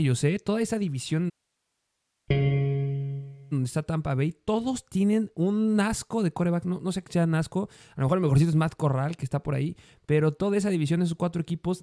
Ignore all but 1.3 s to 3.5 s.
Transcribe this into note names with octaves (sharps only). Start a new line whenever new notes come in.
C#3